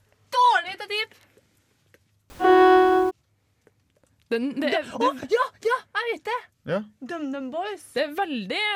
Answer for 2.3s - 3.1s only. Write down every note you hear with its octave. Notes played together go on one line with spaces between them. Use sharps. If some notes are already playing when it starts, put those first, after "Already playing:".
E4 F#4